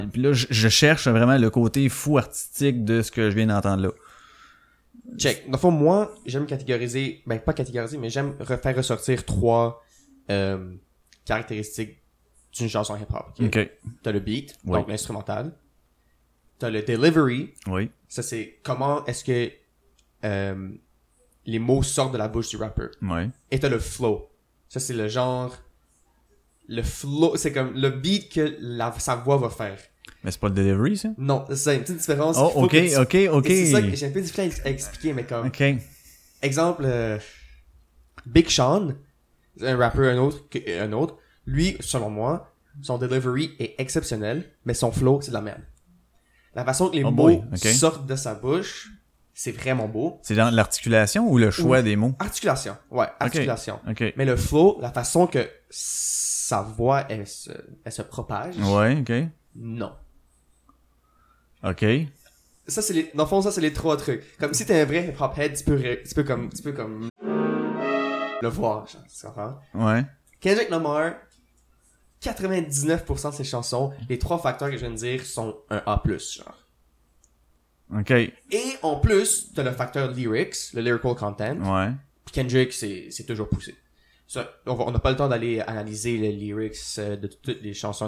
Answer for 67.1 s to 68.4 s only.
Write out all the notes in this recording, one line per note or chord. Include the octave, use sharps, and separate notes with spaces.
D#3 F#3 A3 B3 F#4 G4
C#4 G#4 D#5 E5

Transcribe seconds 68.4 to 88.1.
le voir, genre, tu comprends? Ouais. Kendrick Lamar, 99% de ses chansons, les trois facteurs que je viens de dire sont un A+, genre. Ok. Et en plus, t'as le facteur lyrics, le lyrical content. Ouais. Puis Kendrick, c'est, c'est toujours poussé. Ça, on n'a pas le temps d'aller analyser les lyrics euh, de toutes les chansons